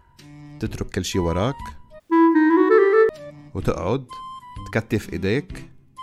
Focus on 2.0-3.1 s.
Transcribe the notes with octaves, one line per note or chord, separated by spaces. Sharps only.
E4
D#4
E4
F#4
A4
G4
A4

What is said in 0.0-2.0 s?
تترك كل شي وراك